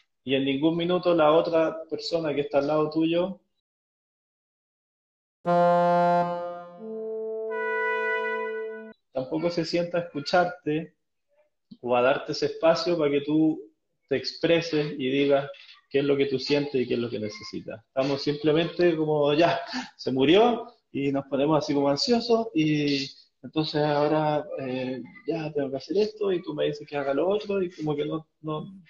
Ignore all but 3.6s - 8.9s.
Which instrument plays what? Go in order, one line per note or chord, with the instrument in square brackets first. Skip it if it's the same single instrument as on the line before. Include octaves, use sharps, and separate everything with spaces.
[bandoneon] F3
[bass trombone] A3
[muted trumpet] B4